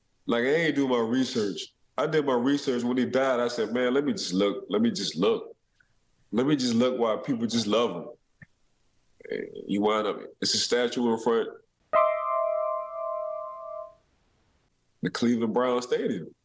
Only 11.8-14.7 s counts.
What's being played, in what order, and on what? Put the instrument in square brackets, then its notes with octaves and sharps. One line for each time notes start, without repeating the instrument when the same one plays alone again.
[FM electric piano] D#5 E5 C6 D6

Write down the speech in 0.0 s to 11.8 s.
Like I ain't do my research. I did my research when he died. I said, man, let me just look. Let me just look. Let me just look why people just love him you wind up it's a statue in front